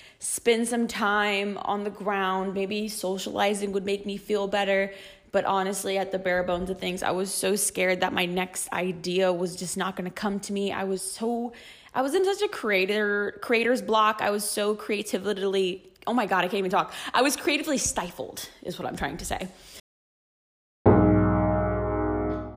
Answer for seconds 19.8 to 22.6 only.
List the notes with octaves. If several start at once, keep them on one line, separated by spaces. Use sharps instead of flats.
B1 G#2